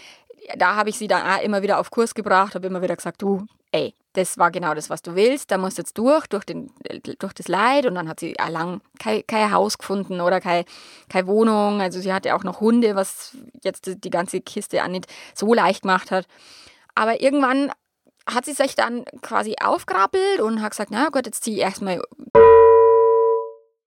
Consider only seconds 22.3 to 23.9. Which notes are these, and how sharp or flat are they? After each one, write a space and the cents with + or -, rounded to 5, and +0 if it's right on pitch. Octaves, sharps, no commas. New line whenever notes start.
A#4 -45 C#5 +35 B5 +0